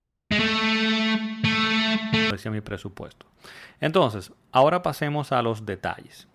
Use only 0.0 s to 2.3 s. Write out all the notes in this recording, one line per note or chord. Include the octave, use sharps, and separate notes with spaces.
G#3
A3
A3
A3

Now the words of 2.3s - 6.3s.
decía mi presupuesto. Entonces, ahora pasemos a los detalles.